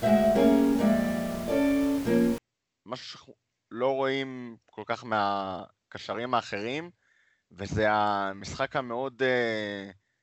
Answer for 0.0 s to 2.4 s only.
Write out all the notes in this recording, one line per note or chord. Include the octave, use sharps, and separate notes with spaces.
D2 G#3 F#4 C5 E5 F#5
G3 A#3 C#4 G#4 A#4
F2 G3 G#3 A#3 D5 E5
C#4 A4 D5
F3 A#3 C#4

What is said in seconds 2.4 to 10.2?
משהו שאנחנו לא רואים כל כך מהקשרים האחרים, וזה המשחק המאוד אה,